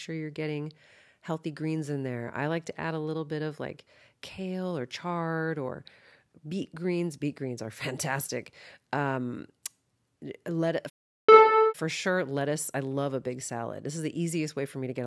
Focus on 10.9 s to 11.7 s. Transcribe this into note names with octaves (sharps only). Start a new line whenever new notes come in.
A4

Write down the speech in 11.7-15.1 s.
for sure lettuce. I love a big salad. This is the easiest way for me to get